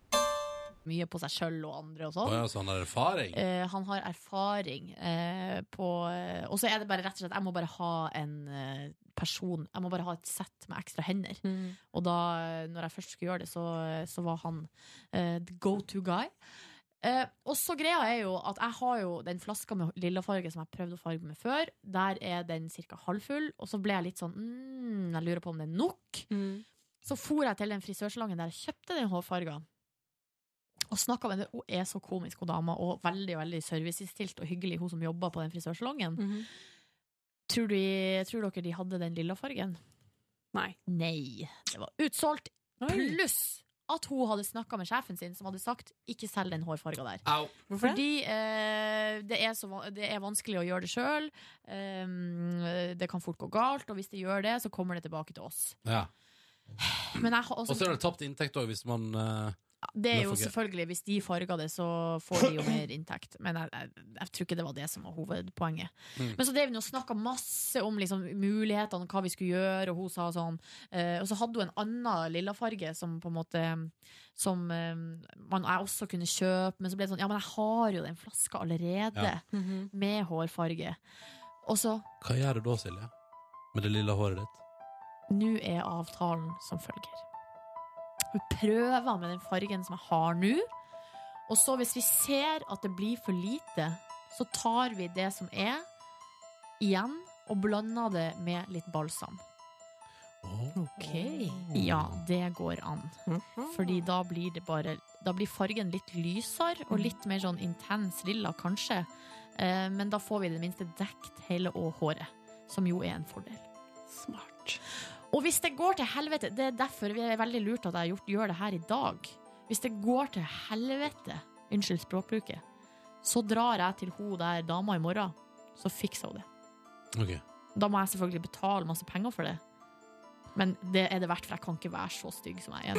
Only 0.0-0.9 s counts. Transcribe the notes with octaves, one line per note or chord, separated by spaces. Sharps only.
C5 D5 A5 C6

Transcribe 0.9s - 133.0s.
mye på seg sjøl og andre og sånn. Oh, ja, så han har erfaring? Eh, han har erfaring eh, på eh, Og så er det bare rett og slett Jeg må bare ha en eh, person Jeg må bare ha et sett med ekstra hender. Og da, når jeg først skulle gjøre det, så, så var han eh, the go to guy. Eh, og så greia er jo at jeg har jo den flaska med lillafarge som jeg prøvde å farge med før. Der er den ca. halvfull, og så ble jeg litt sånn mm, Jeg lurer på om det er nok. så for jeg til den frisørsalongen der jeg kjøpte den hårfarga. Og snakka med henne. Hun er så komisk, hun dama, og veldig veldig serviceinnstilt og hyggelig, hun som jobber på den frisørsalongen. Mhm. tror, de, tror dere de hadde den lilla fargen? Nei. Nei. Det var utsolgt. Pluss at hun hadde snakka med sjefen sin, som hadde sagt 'ikke selg den hårfarga der'. Au. Hvorfor? Fordi eh, det, er så, det er vanskelig å gjøre det sjøl. det kan fort gå galt, og hvis det gjør det, så kommer det tilbake til oss. Ja. Men jeg har Og så er det tapt inntekt òg, hvis man eh, det er jo selvfølgelig Hvis de farger det, så får de jo mer inntekt. Men jeg, jeg, jeg tror ikke det var det som var hovedpoenget. Mm. Men så drev hun og snakka masse om liksom, mulighetene, hva vi skulle gjøre, og hun sa sånn eh, Og så hadde hun en annen lillafarge som på en måte Som eh, man jeg også kunne kjøpe, men så ble det sånn Ja, men jeg har jo den flaska allerede, Ja. med hårfarge. Og så Hva gjør du da, Silje? Med det lille håret ditt? Nå er avtalen som følger. Vi prøver med den fargen som jeg har nå. Og så hvis vi ser at det blir for lite, så tar vi det som er igjen, og blander det med litt balsam. Ok. Ja, det går an. Fordi da blir det bare Da blir fargen litt lysere og litt mer sånn intens lilla, kanskje. Eh, Men da får vi i det minste dekt hele og håret, som jo er en fordel. Smart. Og hvis det går til helvete Det er derfor vi er veldig lurt at jeg gjort, gjør det her i dag. Hvis det går til helvete, unnskyld språkbruket, så drar jeg til hun der dama i morgen, så fikser hun det. Okay. Da må jeg selvfølgelig betale masse penger for det. Men det er det verdt, for jeg kan ikke være så stygg som jeg er